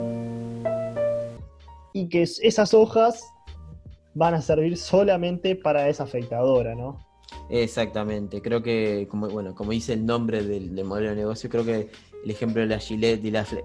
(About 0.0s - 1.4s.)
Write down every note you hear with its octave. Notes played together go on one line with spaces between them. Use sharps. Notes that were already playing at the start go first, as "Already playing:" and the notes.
Already playing: A#2 F#3 A#3 D5
E5
D5